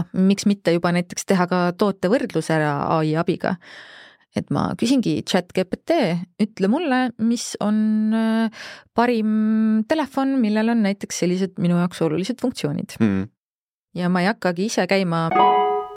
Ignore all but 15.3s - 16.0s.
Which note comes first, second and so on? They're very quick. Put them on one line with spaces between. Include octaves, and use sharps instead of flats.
F#5 G#4 B5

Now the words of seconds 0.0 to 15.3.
noh, miks mitte juba näiteks teha ka tootevõrdlus ära ai abiga. et ma küsingi chat GPT, ütle mulle, mis on äh, parim telefon, millel on näiteks sellised minu jaoks olulised funktsioonid mm. ja ma ei hakkagi ise käima